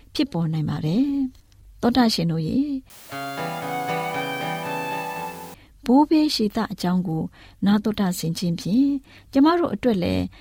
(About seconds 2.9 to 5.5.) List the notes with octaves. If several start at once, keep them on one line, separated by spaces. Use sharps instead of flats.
C#3 F5
E3 G3 B3
C#3 F#5
E3 G3 B3
C#3 G5
E3 G3 B3
C#3 A5
E3 G3 B3
F2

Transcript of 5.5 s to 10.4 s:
ဘိုးဘေးရှိသအကြောင်းကိုနာတော်တာဆင်ခြင်းဖြင့်ကျမတို့အတွက်လည်း